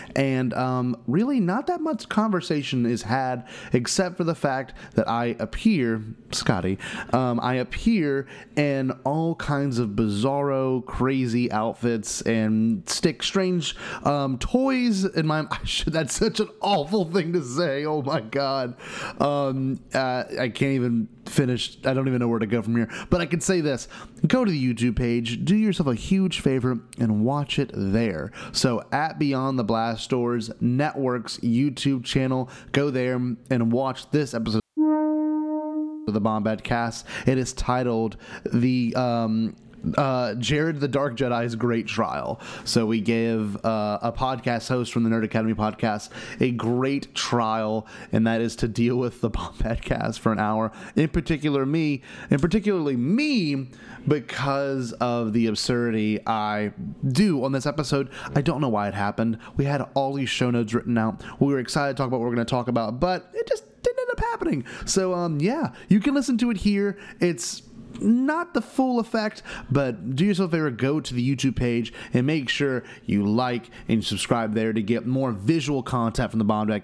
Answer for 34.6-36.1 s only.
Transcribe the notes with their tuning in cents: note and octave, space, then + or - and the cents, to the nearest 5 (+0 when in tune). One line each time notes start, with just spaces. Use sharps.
D#4 -25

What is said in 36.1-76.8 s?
of the Bombad Cast. It is titled the. Um, uh, Jarod the Dark Jedi's Great Trial. So we give uh, a podcast host from the Nerd Academy podcast a great trial, and that is to deal with the Bombad cast for an hour. In particular, me, and particularly me, because of the absurdity I do on this episode. I don't know why it happened. We had all these show notes written out. We were excited to talk about what we're going to talk about, but it just didn't end up happening. So, um, yeah, you can listen to it here. It's not the full effect, but do yourself a favor, go to the YouTube page and make sure you like and subscribe there to get more visual content from the Bombad